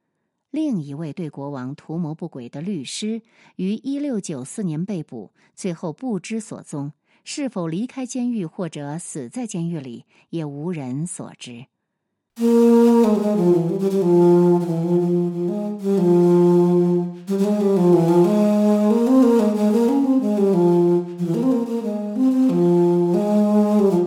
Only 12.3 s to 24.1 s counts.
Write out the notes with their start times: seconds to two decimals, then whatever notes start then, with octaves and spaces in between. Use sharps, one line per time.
12.38 A#3
13.04 G#3
13.15 G3
13.21 G#3
13.36 F3
13.53 E3
13.69 G3
13.80 G3
13.91 G3
14.02 F3
14.61 F3
14.66 E3
14.83 F3
15.00 F3
15.32 F3
15.48 G#3
15.81 G3
15.98 F3
17.28 G3
17.39 G3
17.44 G#3
17.61 G3
17.77 F3
17.93 E3
18.08 F3
18.25 G#3
18.91 A#3
19.07 C4
19.23 A#3
19.39 G#3
19.56 G#3
19.72 A#3
19.89 C#4
20.04 C4
20.21 G#3
20.38 G3
20.53 F3
21.19 F3
21.26 E3
21.34 A#3
21.43 C4
21.52 A#3
21.67 A#3
21.83 G#3
22.16 C4
22.32 C4
22.49 F3
23.14 G#3
23.79 G3
23.91 F3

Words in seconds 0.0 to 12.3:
另一位对国王图谋不轨的律师于一六九四年被捕，最后不知所踪。是否离开监狱或者死在监狱里，也无人所知。